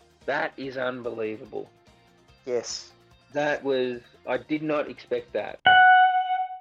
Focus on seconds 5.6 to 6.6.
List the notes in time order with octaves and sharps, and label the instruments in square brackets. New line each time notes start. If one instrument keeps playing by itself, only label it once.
[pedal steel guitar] F#5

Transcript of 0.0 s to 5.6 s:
That is unbelievable. Yes. That was I did not expect that.